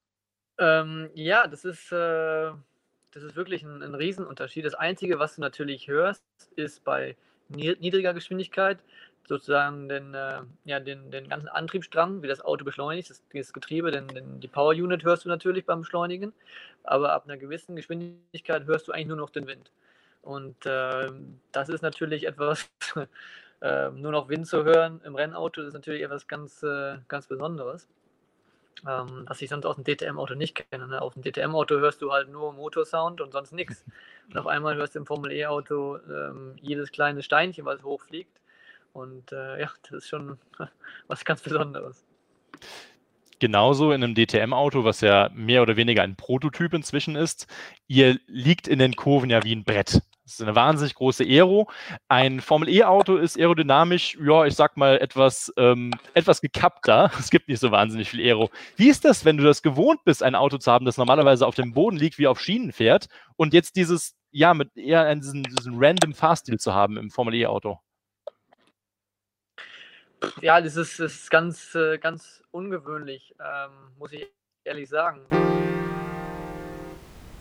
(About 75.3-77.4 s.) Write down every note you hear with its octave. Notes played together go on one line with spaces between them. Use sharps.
D#3 F3 G4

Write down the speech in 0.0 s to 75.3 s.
Ähm, ja, das ist, äh, das ist wirklich ein, ein Riesenunterschied. Das Einzige, was du natürlich hörst, ist bei niedriger Geschwindigkeit sozusagen den, äh, ja, den, den ganzen Antriebsstrang, wie das Auto beschleunigt, das, das Getriebe, den, den, die Power Unit hörst du natürlich beim Beschleunigen, aber ab einer gewissen Geschwindigkeit hörst du eigentlich nur noch den Wind. Und äh, das ist natürlich etwas, äh, nur noch Wind zu hören im Rennauto, ist natürlich etwas ganz, äh, ganz Besonderes. Ähm, was ich sonst aus dem DTM-Auto nicht kenne. Ne? Auf dem DTM-Auto hörst du halt nur Motorsound und sonst nichts. Und auf einmal hörst du im Formel-E-Auto ähm, jedes kleine Steinchen, was hochfliegt. Und äh, ja, das ist schon was ganz Besonderes. Genauso in einem DTM-Auto, was ja mehr oder weniger ein Prototyp inzwischen ist. Ihr liegt in den Kurven ja wie ein Brett. Das ist eine wahnsinnig große Aero. Ein Formel-E-Auto ist aerodynamisch, ja, ich sag mal, etwas, ähm, etwas gekappter. Es gibt nicht so wahnsinnig viel Aero. Wie ist das, wenn du das gewohnt bist, ein Auto zu haben, das normalerweise auf dem Boden liegt, wie auf Schienen fährt, und jetzt dieses, ja, mit eher diesen, diesen random Fahrstil zu haben im Formel-E-Auto? Ja, das ist, das ist ganz, äh, ganz ungewöhnlich, ähm, muss ich ehrlich sagen.